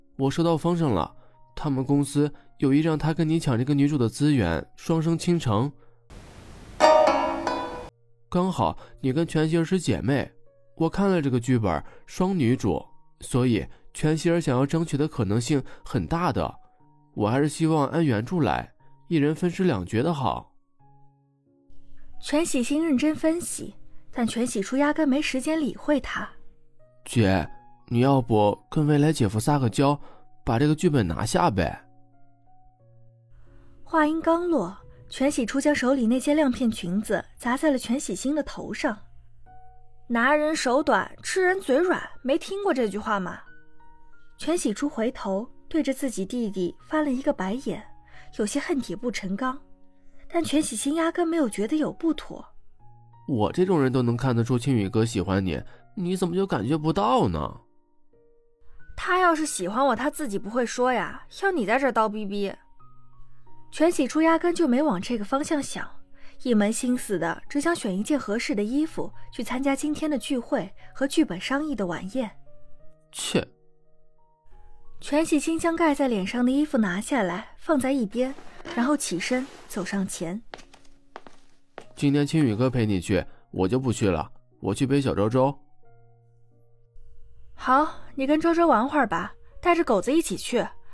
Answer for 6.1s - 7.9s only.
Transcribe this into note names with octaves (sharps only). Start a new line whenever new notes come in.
B3 D#4 D5 A#5
C#4 E4
B4